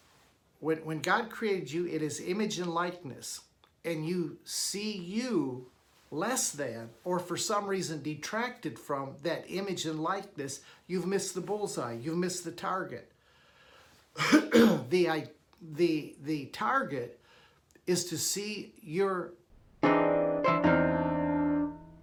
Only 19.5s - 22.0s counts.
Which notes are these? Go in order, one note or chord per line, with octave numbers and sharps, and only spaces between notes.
E3 C4 D4 D#4 G#4
E3 E4 C5
E2 E3 C4 D#4 F6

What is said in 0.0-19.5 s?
When, when God created you, it is image and likeness, and you see you less than, or for some reason detracted from that image and likeness, you've missed the bullseye, you've missed the target. the, the, the target is to see your